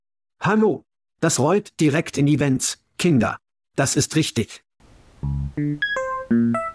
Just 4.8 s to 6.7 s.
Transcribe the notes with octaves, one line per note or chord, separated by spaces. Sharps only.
C#2
D3
G#6
C5
A#2
E5